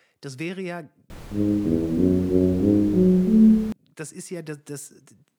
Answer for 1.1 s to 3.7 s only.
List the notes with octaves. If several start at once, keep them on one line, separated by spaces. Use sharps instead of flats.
G#2
E2
F#2
F#2
G#2
F#3
A3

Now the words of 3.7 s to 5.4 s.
das ist ja das, das,